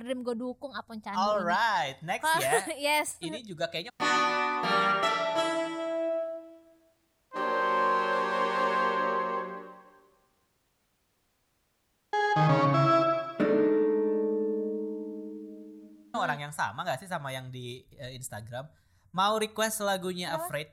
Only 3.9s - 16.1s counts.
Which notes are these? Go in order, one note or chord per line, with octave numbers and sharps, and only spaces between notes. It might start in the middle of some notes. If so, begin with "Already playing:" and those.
B3 D4 F#4
G3 A#3
D4 E5
E4 E5
F#3 A#3 D4 G4 C5 C#5
G#4
D#3
C#3
E4
G#3 A3 D4 D#4